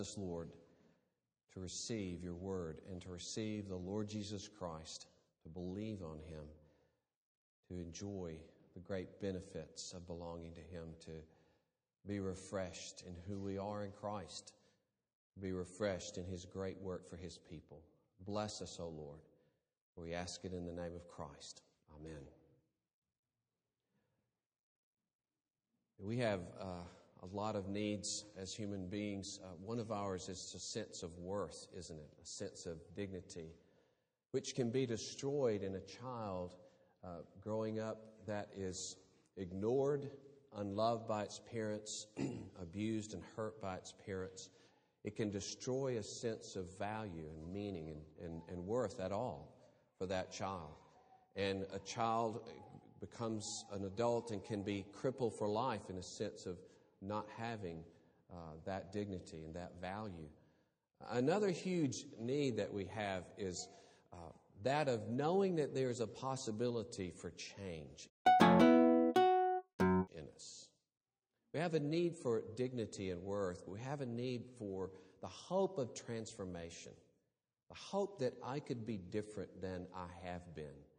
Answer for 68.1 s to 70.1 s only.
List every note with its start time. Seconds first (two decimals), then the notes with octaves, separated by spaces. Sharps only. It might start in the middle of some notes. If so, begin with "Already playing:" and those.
68.26 F#5
68.40 F2 F3 A3 C#5 G#5
68.60 B3 E4
69.16 F#4
69.80 F#2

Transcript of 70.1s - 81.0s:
in us. We have a need for dignity and worth. We have a need for the hope of transformation, the hope that I could be different than I have been,